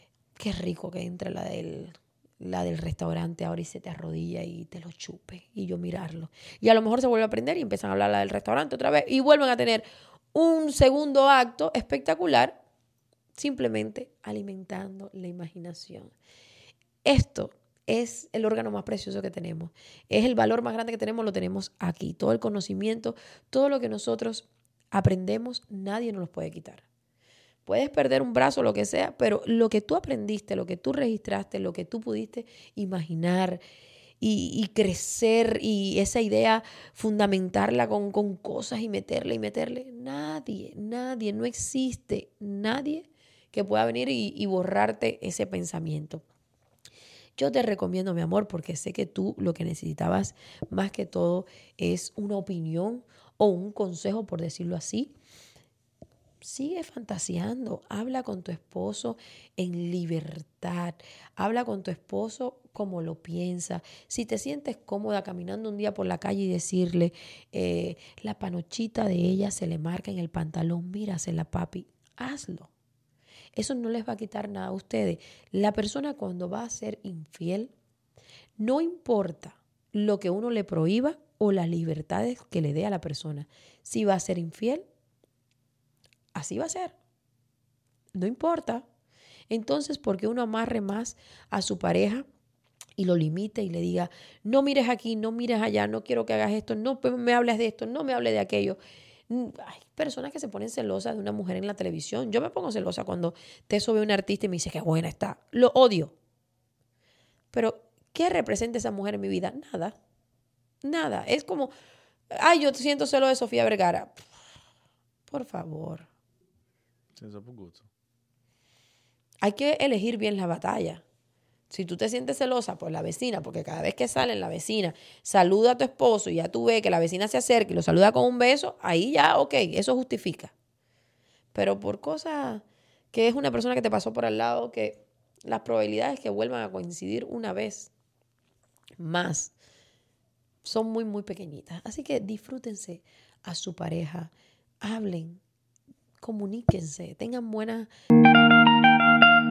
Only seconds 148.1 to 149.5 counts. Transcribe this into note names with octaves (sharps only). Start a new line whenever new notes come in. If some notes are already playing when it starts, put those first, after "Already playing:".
Already playing: D#3 A#3
G5
F5
F5
A#5
G5
F5
F5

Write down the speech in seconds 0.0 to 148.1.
qué rico que entre la del, la del restaurante ahora y se te arrodilla y te lo chupe y yo mirarlo. Y a lo mejor se vuelve a aprender y empiezan a hablar la del restaurante otra vez y vuelven a tener un segundo acto espectacular simplemente alimentando la imaginación. Esto es el órgano más precioso que tenemos. Es el valor más grande que tenemos, lo tenemos aquí. Todo el conocimiento, todo lo que nosotros aprendemos, nadie nos los puede quitar. Puedes perder un brazo, lo que sea, pero lo que tú aprendiste, lo que tú registraste, lo que tú pudiste imaginar y, crecer y esa idea fundamentarla con, cosas y meterle y meterle, nadie, nadie, no existe nadie que pueda venir y borrarte ese pensamiento. Yo te recomiendo, mi amor, porque sé que tú lo que necesitabas más que todo es una opinión o un consejo, por decirlo así. Sigue fantaseando, habla con tu esposo en libertad, habla con tu esposo como lo piensa. Si te sientes cómoda caminando un día por la calle y decirle, eh, la panochita de ella se le marca en el pantalón, mírasela papi, hazlo. Eso no les va a quitar nada a ustedes. La persona cuando va a ser infiel, no importa lo que uno le prohíba o las libertades que le dé a la persona. Si va a ser infiel, así va a ser. No importa. Entonces, ¿por qué uno amarre más a su pareja y lo limite y le diga, no mires aquí, no mires allá, no quiero que hagas esto, no me hables de esto, no me hables de aquello? Hay personas que se ponen celosas de una mujer en la televisión. Yo me pongo celosa cuando te sube un artista y me dice que buena está. Lo odio. Pero, ¿qué representa esa mujer en mi vida? Nada. Nada. Es como, ay, yo siento celo de Sofía Vergara. Por favor. Hay que elegir bien la batalla. Si tú te sientes celosa por la vecina, porque cada vez que salen la vecina saluda a tu esposo y ya tú ves que la vecina se acerca y lo saluda con un beso, ahí ya, ok, eso justifica. Pero por cosas que es una persona que te pasó por al lado, que las probabilidades que vuelvan a coincidir una vez más son muy, muy pequeñitas. Así que disfrútense a su pareja, hablen, comuníquense, tengan buena